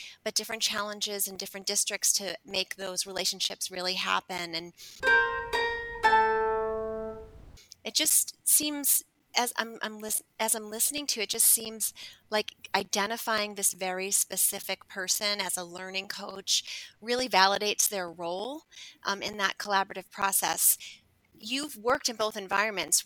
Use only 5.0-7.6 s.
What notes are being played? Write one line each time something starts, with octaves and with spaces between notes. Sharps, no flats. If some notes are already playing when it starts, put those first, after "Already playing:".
A#4 C5
A#4 A#5
A3 A5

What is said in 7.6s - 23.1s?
it just seems as I'm, I'm lis- as I'm listening to it, just seems like identifying this very specific person as a learning coach really validates their role um, in that collaborative process. You've worked in both environments.